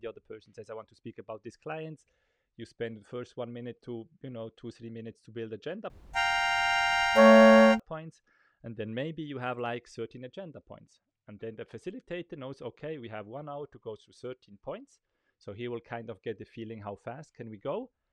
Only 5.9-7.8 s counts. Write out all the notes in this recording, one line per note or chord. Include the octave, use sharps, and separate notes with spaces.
F5 G5 A#5
A3 C#5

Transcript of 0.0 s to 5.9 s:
The other person says I want to speak about these clients. You spend the first one minute to you know two three minutes to build agenda